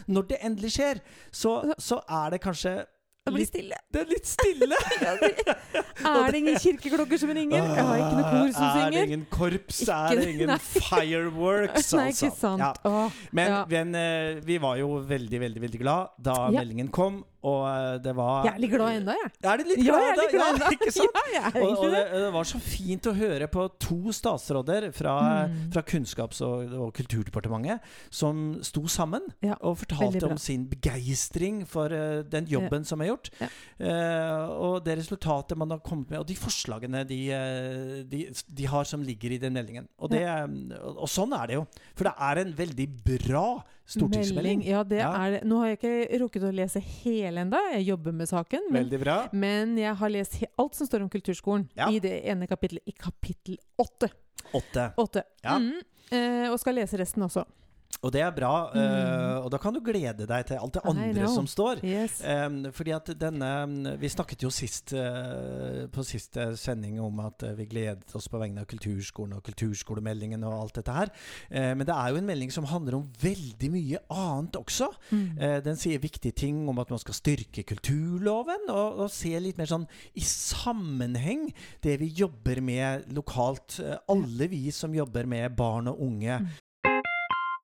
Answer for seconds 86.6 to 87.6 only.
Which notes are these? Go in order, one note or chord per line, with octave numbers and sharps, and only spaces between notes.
C4 G#4 C5
F5
C6 F6